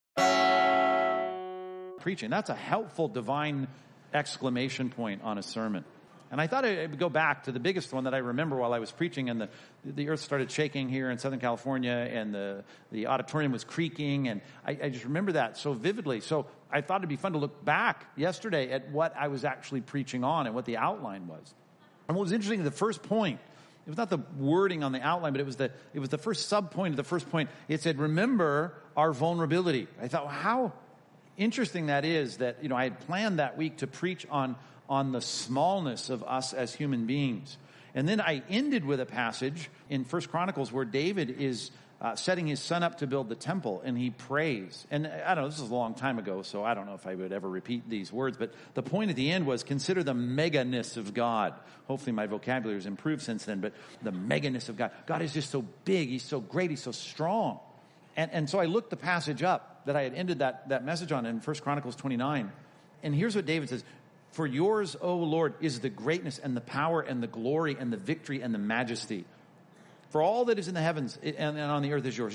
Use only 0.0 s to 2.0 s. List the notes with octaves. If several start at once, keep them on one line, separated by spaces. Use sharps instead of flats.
A2 F#3 C#4 E5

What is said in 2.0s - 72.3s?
preaching. That's a helpful divine exclamation point on a sermon. And I thought I would go back to the biggest one that I remember while I was preaching and the, the earth started shaking here in Southern California and the, the auditorium was creaking and I, I just remember that so vividly. So I thought it'd be fun to look back yesterday at what I was actually preaching on and what the outline was. And what was interesting, the first point it was not the wording on the outline, but it was the, it was the first sub point of the first point. It said, remember our vulnerability. I thought, well, how interesting that is that, you know, I had planned that week to preach on, on the smallness of us as human beings. And then I ended with a passage in First Chronicles where David is uh, setting his son up to build the temple, and he prays. And I don't know, this is a long time ago, so I don't know if I would ever repeat these words, but the point at the end was consider the meganess of God. Hopefully my vocabulary has improved since then, but the meganess of God. God is just so big, He's so great, He's so strong. And, and so I looked the passage up that I had ended that, that message on in First Chronicles 29. And here's what David says. For yours, O Lord, is the greatness and the power and the glory and the victory and the majesty. For all that is in the heavens and on the earth is yours.